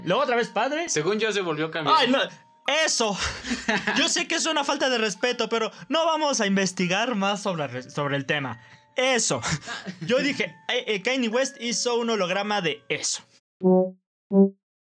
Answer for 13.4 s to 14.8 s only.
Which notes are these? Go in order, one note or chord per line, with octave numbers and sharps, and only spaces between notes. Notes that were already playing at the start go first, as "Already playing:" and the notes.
F#3
G3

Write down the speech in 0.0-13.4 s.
Luego otra vez padre. Según yo se volvió cambiar. ¡Ay, no! Eso. Yo sé que es una falta de respeto, pero no vamos a investigar más sobre, sobre el tema. Eso. Yo dije, eh, eh, Kanye West hizo un holograma de eso.